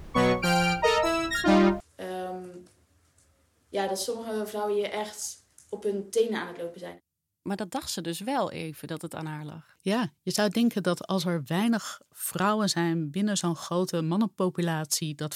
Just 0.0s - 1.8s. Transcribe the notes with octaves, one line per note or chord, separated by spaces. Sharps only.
B2 F#3 B3 B4 C#6
F3 G5 F6 D7
A4 A#4 D#5 A#5
E4 E6
F6 G#6 A#6
G3 D#4 F4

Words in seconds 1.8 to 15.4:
um, ja, dat sommige vrouwen hier echt op hun tenen aan het lopen zijn. Maar dat dacht ze dus wel even, dat het aan haar lag. Ja, je zou denken dat als er weinig vrouwen zijn binnen zo'n grote mannenpopulatie, dat